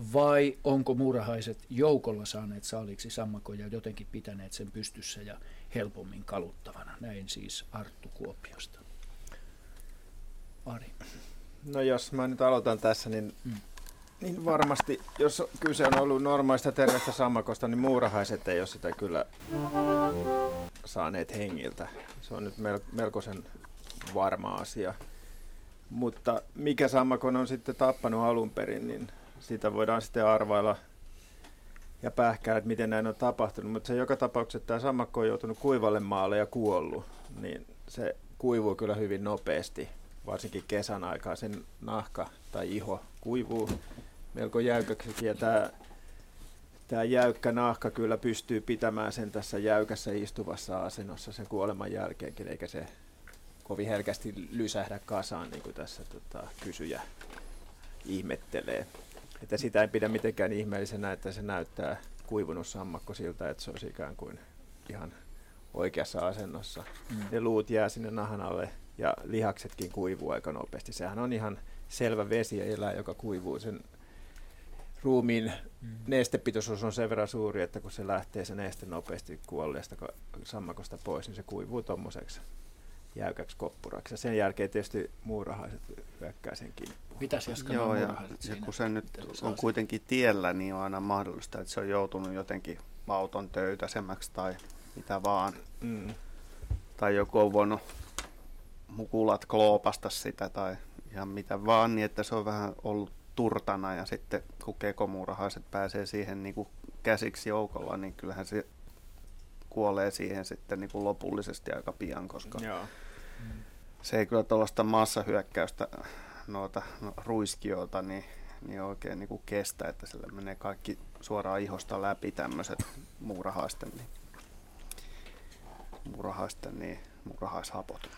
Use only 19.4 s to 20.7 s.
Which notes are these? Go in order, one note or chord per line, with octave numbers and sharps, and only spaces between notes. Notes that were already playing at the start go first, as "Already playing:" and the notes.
D3 E4
F4
D3
G4
D4 G4
G4
F2 A4
C4 G4
F2